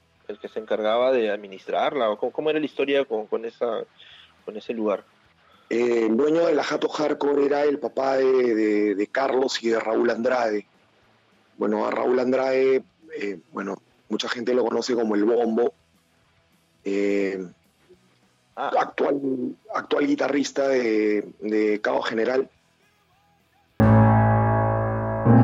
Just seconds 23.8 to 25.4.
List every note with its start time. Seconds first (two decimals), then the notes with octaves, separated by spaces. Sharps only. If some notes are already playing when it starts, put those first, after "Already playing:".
Already playing: A1 A2 A3 C#4
25.25 A#2 A3 C4